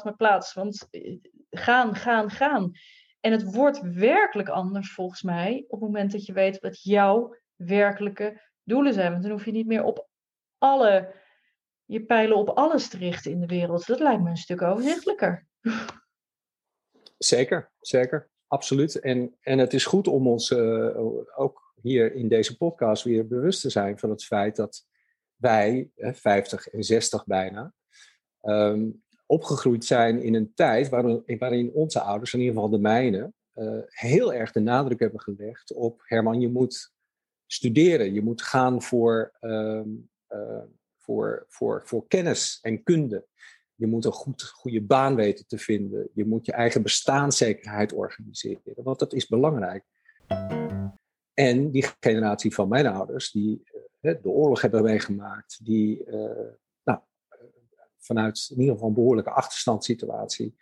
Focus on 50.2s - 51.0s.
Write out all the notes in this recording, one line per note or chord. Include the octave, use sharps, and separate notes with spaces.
G2 E5
D#3 F#3 A#3
G2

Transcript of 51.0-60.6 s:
En die generatie van mijn ouders, die de oorlog hebben meegemaakt, die uh, nou, vanuit in ieder geval een behoorlijke achterstandssituatie